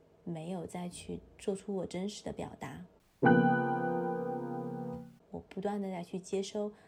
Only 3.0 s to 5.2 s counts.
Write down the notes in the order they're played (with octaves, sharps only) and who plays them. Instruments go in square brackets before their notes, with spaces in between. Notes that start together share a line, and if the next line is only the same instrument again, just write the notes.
[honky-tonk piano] C#3 F3 A#3 B3 G5 F#6